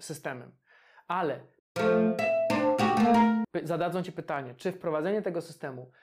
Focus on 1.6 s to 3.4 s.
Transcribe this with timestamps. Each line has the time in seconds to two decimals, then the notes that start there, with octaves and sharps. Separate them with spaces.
1.76 F3 A3
2.19 E5
2.50 C4 D4
2.78 D2 F#4 G4
2.97 A3 A#3
3.14 A#4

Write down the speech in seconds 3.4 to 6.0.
zadadzą ci pytanie, czy wprowadzenie tego systemu